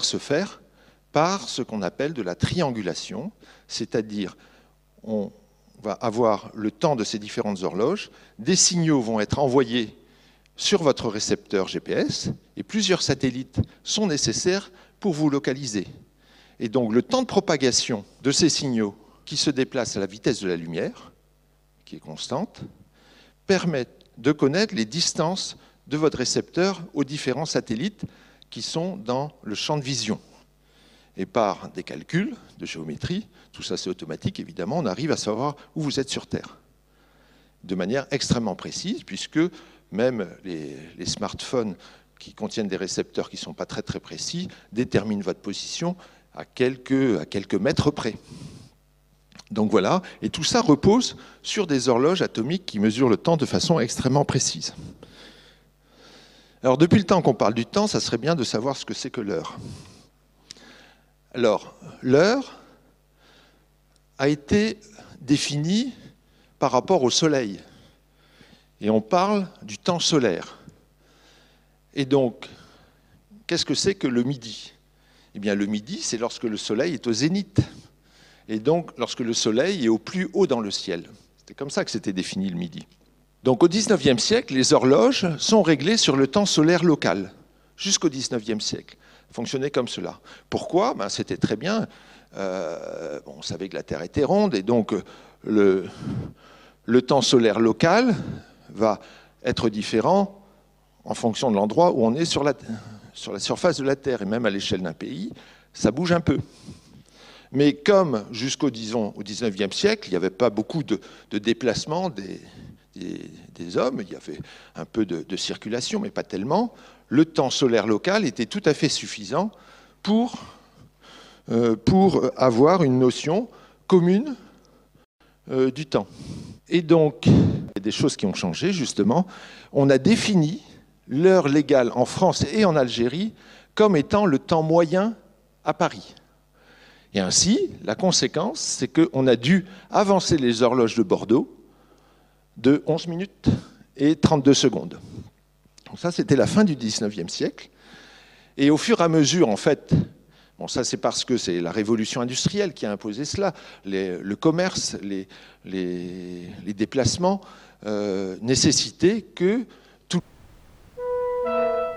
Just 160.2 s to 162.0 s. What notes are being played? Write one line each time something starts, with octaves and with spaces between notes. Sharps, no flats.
B4
A#3 E5